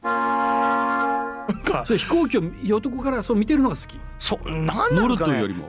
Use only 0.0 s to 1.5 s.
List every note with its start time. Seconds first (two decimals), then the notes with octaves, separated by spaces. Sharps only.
0.04 A#3 C#4 F4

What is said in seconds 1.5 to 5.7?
なんかそれ飛行機を横からそう見てるのが好き？そなんなんかね乗るというよりも。